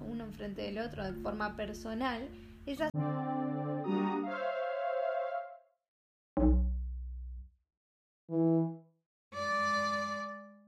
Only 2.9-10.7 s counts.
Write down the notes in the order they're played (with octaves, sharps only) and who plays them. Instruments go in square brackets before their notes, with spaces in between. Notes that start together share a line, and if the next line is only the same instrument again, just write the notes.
[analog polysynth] D3 C4 D5
G3 A#3 D4 F#4 A#5 D#6
C5 C#5 E5 F5
[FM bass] B1
[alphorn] E3
[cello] G#3 D5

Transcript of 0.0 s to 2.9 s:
uno enfrente del otro de forma personal, ella